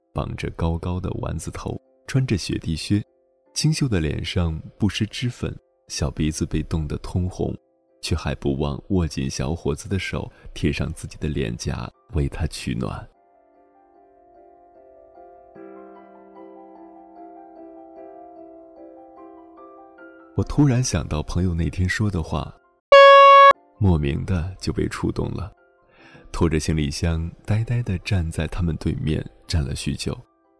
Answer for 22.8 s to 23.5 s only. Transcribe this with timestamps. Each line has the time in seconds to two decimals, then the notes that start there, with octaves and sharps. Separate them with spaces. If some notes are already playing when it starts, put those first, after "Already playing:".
22.92 C#5